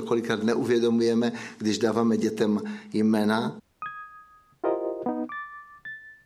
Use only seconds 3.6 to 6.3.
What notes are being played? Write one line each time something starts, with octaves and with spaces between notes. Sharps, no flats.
D#6 G#6
E4 F4 G4 A#4 C5 D#5
B3 D#4
D6 A6
A6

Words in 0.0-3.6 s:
kolikrát neuvědomujeme, když dáváme dětem jména,